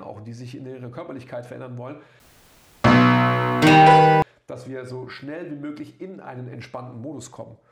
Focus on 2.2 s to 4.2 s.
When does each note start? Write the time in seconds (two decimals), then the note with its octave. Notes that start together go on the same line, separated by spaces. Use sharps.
2.84 B1
3.62 D#3 G3
3.86 B4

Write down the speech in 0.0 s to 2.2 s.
auch, die sich in ihrer Körperlichkeit verändern wollen,